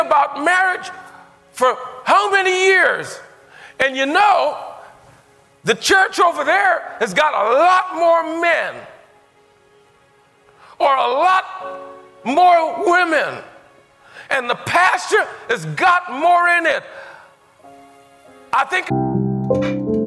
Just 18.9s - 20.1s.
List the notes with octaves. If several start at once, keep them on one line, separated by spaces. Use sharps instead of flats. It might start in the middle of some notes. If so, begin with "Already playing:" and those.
Already playing: C2 C3 G5
C2
D4 C5
A3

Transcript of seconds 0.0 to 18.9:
about marriage for how many years? And you know, the church over there has got a lot more men or a lot more women. And the pastor has got more in it. I think